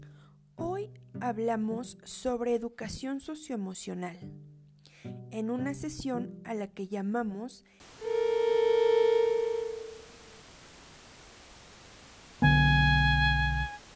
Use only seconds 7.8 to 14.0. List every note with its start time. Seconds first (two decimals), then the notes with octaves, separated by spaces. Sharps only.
8.02 A4 A#4
12.42 B1 D3 B3 G#5